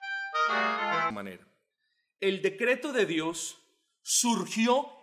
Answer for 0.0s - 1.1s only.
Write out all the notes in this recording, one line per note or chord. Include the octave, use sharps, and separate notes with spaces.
G5
A#4 D#5 D#6
G3 A3 A#3 F#4 G#4
G#3 F4 A4
E3 A3 E4 C6